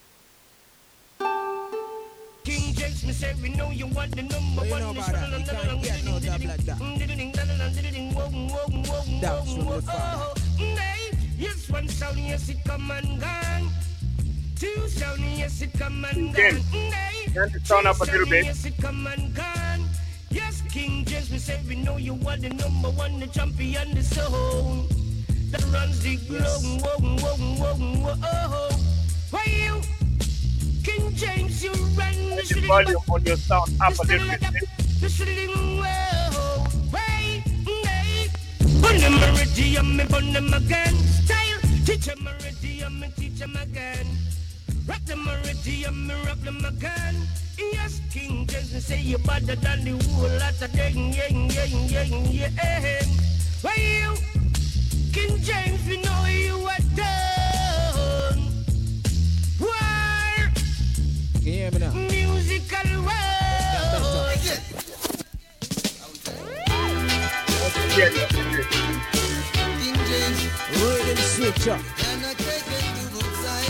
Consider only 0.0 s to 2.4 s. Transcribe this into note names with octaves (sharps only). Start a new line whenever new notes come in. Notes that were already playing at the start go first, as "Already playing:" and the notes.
G4 A5
A4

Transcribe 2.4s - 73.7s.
King James, me say we know you want the number What you one. know about that? You can't get no dub like that. Dubs from the father. Yes, one sound, yes, it come and gone. Two sound, yes, it come and gone. turn the sound up a little bit. Yes, it come and gone. Yes, King James, we say we know you are the number one, the champion, the soul that runs the globe. Whoa, whoa, whoa, whoa. Why you, King James, you the volume on your sound up a little bit. the shooting whoa. Wait, wait. Put them already, I'm me put them again. Style, teach them already, I'm me teach them again. Rock them already, I'm me rock them again. Yes, King James, me say you're better than the whole lot of them. Yeah, yeah, yeah, yeah. Why you, King James, we know you are done. Can you hear me now? Musical world. Rhythm switch up.